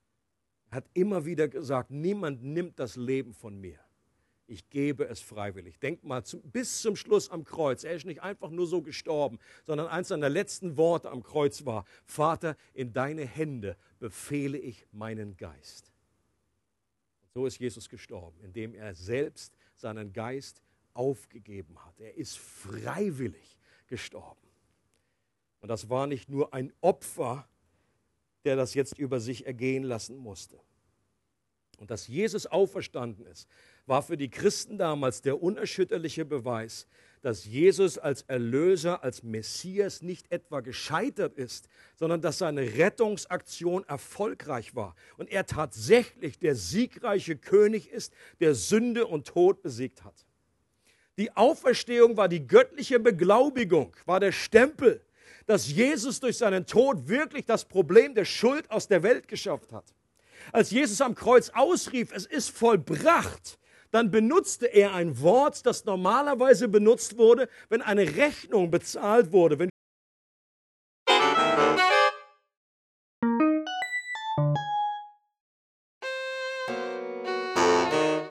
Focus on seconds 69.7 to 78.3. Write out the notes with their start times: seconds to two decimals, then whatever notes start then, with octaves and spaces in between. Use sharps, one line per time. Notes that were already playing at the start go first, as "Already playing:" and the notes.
71.08 C4 E4 F#4 G#4 A#4 C5
71.19 C#3 F#3 D4 F#4 G4 A4
71.34 E2 A2 D#3 E5
71.57 D#2 D3
71.76 F#4
71.90 G#4 C5 D5
73.23 A#3
73.40 D#4
73.67 F#5
73.82 B6
74.15 A5
74.38 D3
74.56 G#5
76.03 C5
76.68 F#3 A#3 B3
77.26 F#4
77.56 F2 A2 A4 E5
77.91 E2 D#3 D#4